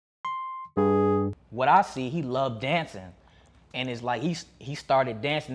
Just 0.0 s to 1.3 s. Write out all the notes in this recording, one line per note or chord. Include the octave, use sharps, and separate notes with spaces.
C6
G2 G#4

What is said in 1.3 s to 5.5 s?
what I see, he loved dancing. And it's like he he started dancing.